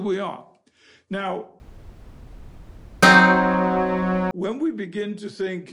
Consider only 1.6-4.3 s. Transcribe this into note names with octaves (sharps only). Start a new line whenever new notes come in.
F#3 C4 D#4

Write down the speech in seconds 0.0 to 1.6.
we are. Now,